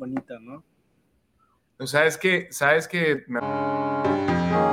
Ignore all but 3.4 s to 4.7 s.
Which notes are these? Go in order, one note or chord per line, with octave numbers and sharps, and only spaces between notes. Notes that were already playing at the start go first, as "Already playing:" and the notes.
Already playing: G2 C#3 G#3 C#4
G2 G3
F2 F3
D#3 G#3 A#3 C#4 G#4